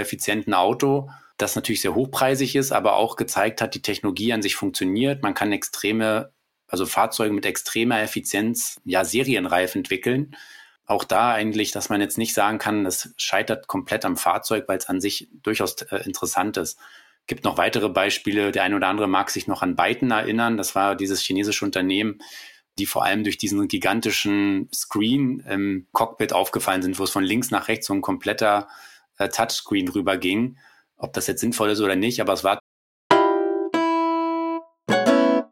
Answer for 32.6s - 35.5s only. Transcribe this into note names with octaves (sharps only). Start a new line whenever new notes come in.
E4 F4 G4 D5 D#5 B5
E4
B1 G#3 C#5 F#5
A3 B3 C#4 E4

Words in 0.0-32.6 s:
effizienten Auto das natürlich sehr hochpreisig ist, aber auch gezeigt hat, die Technologie an sich funktioniert. Man kann extreme, also Fahrzeuge mit extremer Effizienz, ja, serienreif entwickeln. Auch da eigentlich, dass man jetzt nicht sagen kann, das scheitert komplett am Fahrzeug, weil es an sich durchaus äh, interessant ist. Gibt noch weitere Beispiele. Der eine oder andere mag sich noch an Byton erinnern. Das war dieses chinesische Unternehmen, die vor allem durch diesen gigantischen Screen im Cockpit aufgefallen sind, wo es von links nach rechts so ein kompletter äh, Touchscreen rüber ging ob das jetzt sinnvoll ist oder nicht, aber es war